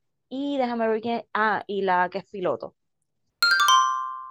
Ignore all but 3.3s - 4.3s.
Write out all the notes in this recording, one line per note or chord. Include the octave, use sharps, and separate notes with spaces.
F6
G6
D6
C6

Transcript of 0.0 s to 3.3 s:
y déjame ver quién, ah, y la que es piloto.